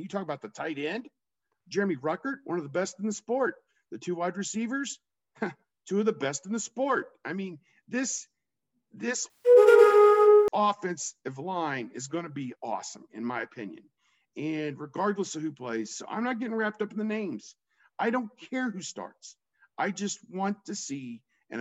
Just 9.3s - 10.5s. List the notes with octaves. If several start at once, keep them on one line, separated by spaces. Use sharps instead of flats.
B4
G#4
A#4
G#4